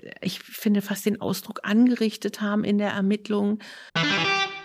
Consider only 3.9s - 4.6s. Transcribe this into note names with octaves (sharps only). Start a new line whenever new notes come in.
E3
D4
G3
E3
G4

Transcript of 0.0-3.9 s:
ich finde fast den Ausdruck angerichtet haben in der Ermittlung,